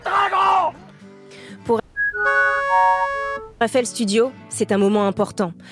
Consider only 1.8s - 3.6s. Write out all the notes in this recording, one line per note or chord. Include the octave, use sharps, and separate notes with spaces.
G#6
G#4 F#6
C#5
F#5 A#5
A4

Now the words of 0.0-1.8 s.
très grand Pour